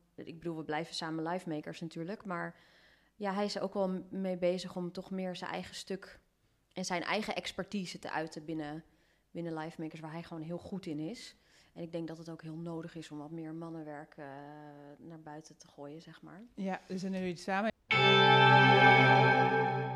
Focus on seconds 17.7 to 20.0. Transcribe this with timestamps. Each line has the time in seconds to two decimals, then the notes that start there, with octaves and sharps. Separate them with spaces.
17.92 C3 G3 A4 G5 G#5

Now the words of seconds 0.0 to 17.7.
Ik bedoel, we blijven samen Lifemakers natuurlijk. Maar ja, hij is er ook wel mee bezig om toch meer zijn eigen stuk en zijn eigen expertise te uiten binnen, binnen Lifemakers, waar hij gewoon heel goed in is. En ik denk dat het ook heel nodig is om wat meer mannenwerk uh, naar buiten te gooien, zeg maar. Ja, dus doen jullie samen.